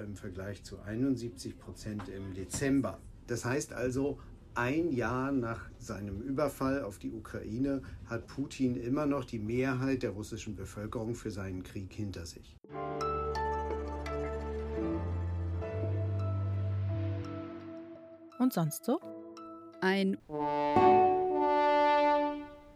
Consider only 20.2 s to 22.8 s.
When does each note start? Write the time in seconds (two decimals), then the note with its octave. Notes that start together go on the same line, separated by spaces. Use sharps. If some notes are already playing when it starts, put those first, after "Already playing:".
20.30 D3
20.76 F#4
21.32 D4